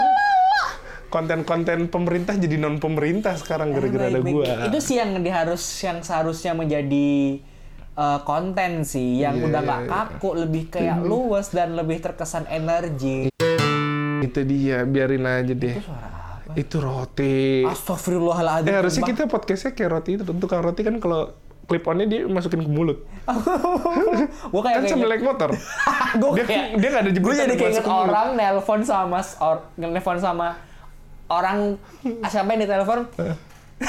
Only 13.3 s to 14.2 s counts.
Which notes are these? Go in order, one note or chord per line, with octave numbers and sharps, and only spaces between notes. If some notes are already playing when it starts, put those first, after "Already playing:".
E3
D3